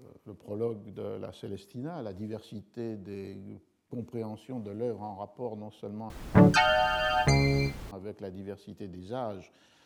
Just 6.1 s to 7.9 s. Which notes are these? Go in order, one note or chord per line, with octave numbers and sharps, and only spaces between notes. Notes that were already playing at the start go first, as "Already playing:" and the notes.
F#2 A2 D3 E3 F#3 D4
D#5 F#5 A5 D#6 F6 G6
C#2 C#3 C7 D7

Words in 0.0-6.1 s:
le, prologue de la Célestina, la diversité des compréhensions de l'œuvre en rapport non seulement